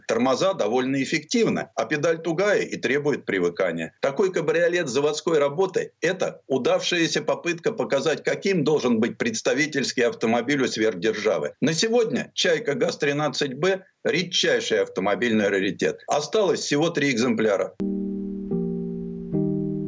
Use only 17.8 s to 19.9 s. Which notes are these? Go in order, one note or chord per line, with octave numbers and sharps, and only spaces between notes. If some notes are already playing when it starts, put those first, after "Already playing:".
Already playing: G3 A#3 D#4 G4
F3 A#3 G4
D#3 G3 D#4 G4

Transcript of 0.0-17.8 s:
Тормоза довольно эффективны, а педаль тугая и требует привыкания. Такой кабриолет заводской работы– это удавшаяся попытка показать, каким должен быть представительский автомобиль у сверхдержавы. На сегодня «Чайка ГАЗ-13Б»– редчайший автомобильный раритет. Осталось всего три экземпляра.